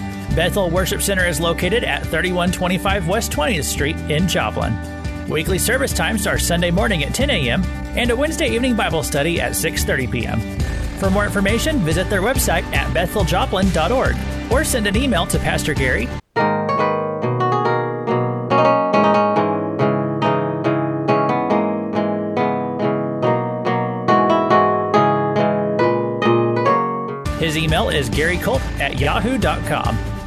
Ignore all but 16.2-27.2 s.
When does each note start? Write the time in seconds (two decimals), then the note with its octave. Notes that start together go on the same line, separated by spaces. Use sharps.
16.36 G#2 D#3 A#3 A#4
16.69 C#5
16.78 G#2 D#3 A#3 B4
17.22 B2 A#3
17.40 F#4
17.52 G#4
17.65 B2 A#3 A#4
18.07 B2 F#3 A#3
18.50 B2 F#3 A#3 C#4
18.58 D#4
18.65 C#4
18.93 G#2 E3 G#3 C#4
19.04 D#4
19.14 C#4
19.36 G#2 E3 G#3
19.79 C#3 E3 G#3
20.22 C#3 E3 G#3 D#4
20.64 C#3 E3 G#3
21.08 C#3 E3 G#3 C#4
21.29 B3
21.50 G#2 E3 G#3 A#3
21.93 G#2 E3 G#3
22.37 C#3 E3 G#3 B3
22.79 C#3 E3 G#3
23.22 B2 F#3 A#3 D#4
23.65 B2 F#3 A#3
24.08 G#2 E3 G#3 F#4
24.30 E4
24.50 G#2 E3 G#3 F#4
24.94 C#3 E3 G#3 G#4
25.36 C#3 E3 G#3
25.79 A#2 G#3 B4
26.22 A#2 G#3 D#5
26.56 B4
26.65 C#3 F#3 A#3 C#5
27.08 C#3